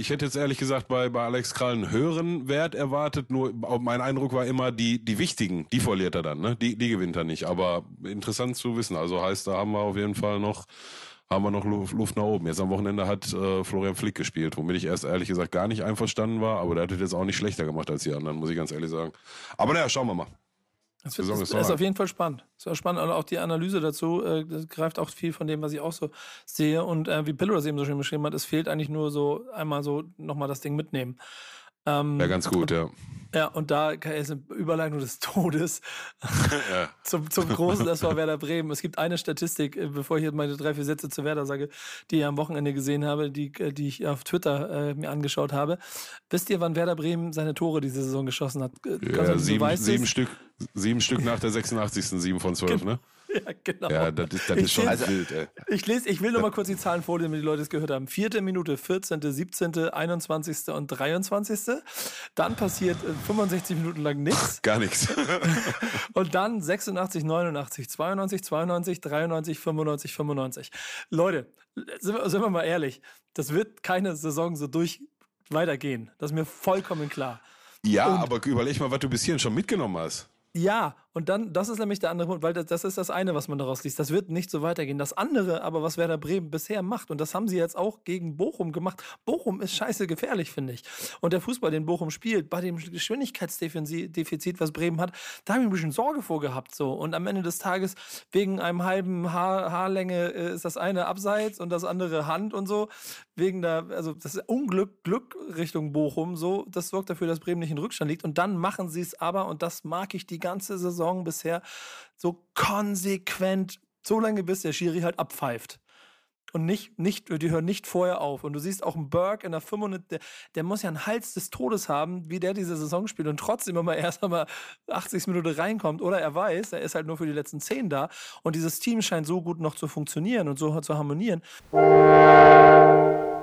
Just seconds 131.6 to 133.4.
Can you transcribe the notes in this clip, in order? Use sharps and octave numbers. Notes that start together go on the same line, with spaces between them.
D#3 G4 A4 F5